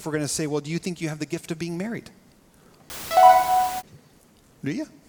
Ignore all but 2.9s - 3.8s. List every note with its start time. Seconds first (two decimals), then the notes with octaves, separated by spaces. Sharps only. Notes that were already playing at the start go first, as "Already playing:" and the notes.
3.11 E5
3.17 F#5
3.23 B5
3.29 F#5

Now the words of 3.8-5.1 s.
Do you?